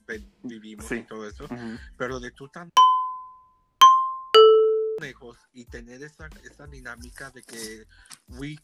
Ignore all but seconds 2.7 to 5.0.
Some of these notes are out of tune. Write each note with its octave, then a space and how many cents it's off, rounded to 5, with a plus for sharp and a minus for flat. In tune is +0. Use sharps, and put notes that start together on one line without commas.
C6 -45
C6 +5
A4 -5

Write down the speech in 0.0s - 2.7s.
vi- vivimos y todo eso, Ujú. pero de tú tan